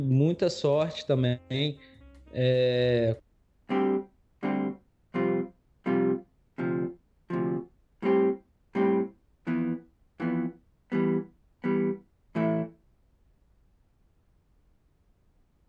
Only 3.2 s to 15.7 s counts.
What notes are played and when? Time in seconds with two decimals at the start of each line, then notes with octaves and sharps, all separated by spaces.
3.69 D2 D3 G3 C4 G4
4.43 D2 D3 G3 C4 G4
5.14 F2 C3 G3 C4 F4
5.86 F2 C3 G3 C4 F4
6.58 D2 C3 F3
7.30 D2 C3 F3
8.02 A2 G3 C4 G4
8.75 A2 G3 C4 G4
9.47 F2 E3 B3
10.20 F2 E3 B3
10.92 E3 G3 B3
11.64 E3 G3 B3
12.35 A2 E3 A3 E4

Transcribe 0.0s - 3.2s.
muita sorte também é,